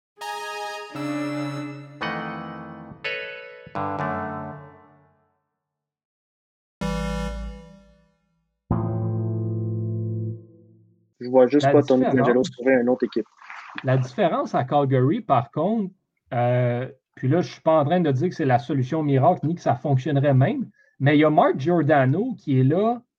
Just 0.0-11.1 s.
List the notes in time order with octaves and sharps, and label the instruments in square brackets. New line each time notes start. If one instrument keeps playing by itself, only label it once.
[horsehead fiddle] G#4 [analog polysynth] D#5 G#5 A#5
[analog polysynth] C#3 E6 [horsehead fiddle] D4
[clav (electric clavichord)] F2 D#3 E3 A3 D#5 F#5
A4 B4 C#5 D#5
G2 D3
F#2 D3 A3
[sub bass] A1 [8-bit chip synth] E3 G3
[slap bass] A2 E3 F3